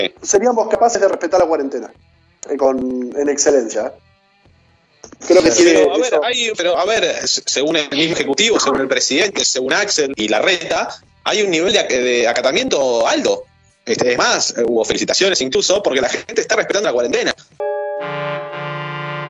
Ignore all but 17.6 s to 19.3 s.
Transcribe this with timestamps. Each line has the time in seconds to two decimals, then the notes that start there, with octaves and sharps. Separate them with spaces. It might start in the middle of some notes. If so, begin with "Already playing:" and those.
Already playing: G#4 D5 G#5
17.99 D3 F3
18.51 D3 F3